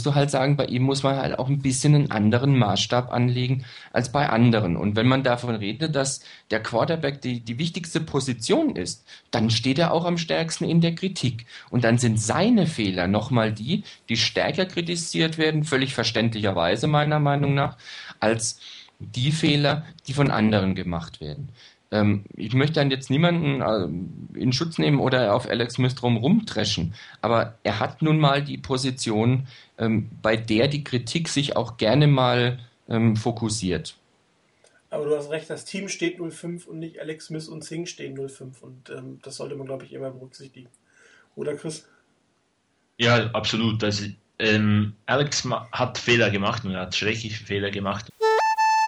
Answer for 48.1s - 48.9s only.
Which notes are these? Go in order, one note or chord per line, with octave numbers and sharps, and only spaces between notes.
A4
A5
A5